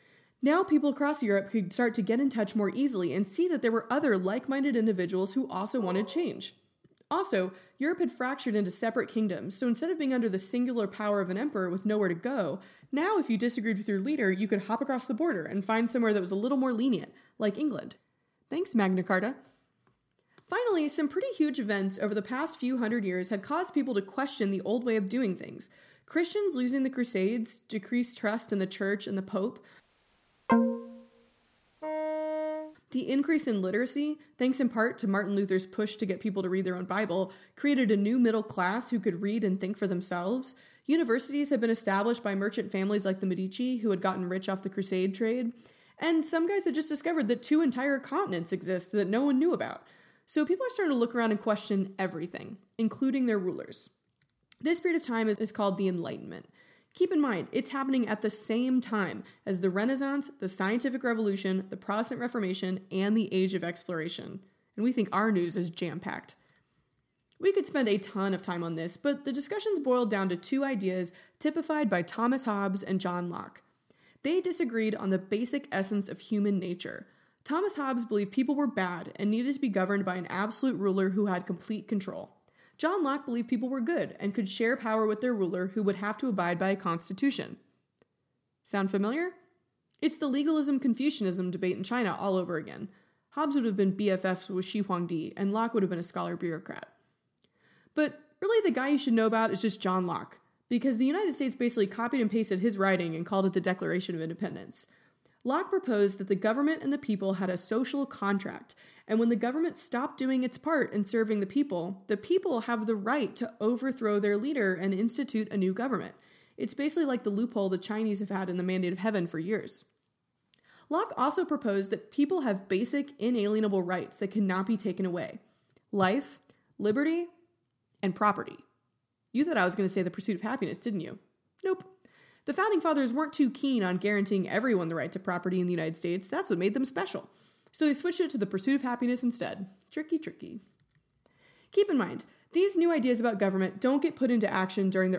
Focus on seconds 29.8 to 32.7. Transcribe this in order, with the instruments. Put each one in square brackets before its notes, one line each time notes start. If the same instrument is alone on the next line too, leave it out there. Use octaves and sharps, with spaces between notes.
[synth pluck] A#3 A#4 C5
[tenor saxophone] D#4